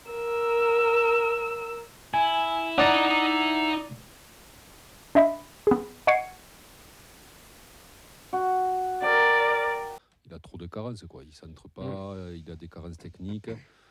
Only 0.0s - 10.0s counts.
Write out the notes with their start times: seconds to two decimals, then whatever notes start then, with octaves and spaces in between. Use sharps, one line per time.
0.11 A#4 E6
2.14 E4 G#5
2.78 D4 D#4 D5 F#5 A#5
5.15 D4 D#5 E5 B5
5.67 B3 G#4
6.07 D#5 F#5 C#6 G#6 C7 C#7
8.33 F#4
9.02 A#4 D5 G5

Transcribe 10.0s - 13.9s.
Il a trop de carences, quoi. Il centre pas, il a des carences techniques